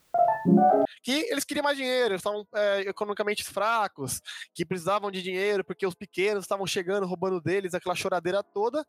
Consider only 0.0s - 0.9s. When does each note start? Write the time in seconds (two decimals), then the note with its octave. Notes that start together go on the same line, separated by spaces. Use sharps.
0.14 E5 F5
0.28 A5
0.45 F3 G3 G#3 C#4 F4
0.57 D5 F#5
0.70 C#4 G#4 D#5 E5 G5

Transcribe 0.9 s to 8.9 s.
que eles queriam mais dinheiro, eles estavam é, economicamente fracos, que precisavam de dinheiro porque os pequenos estavam chegando, roubando deles, aquela choradeira toda.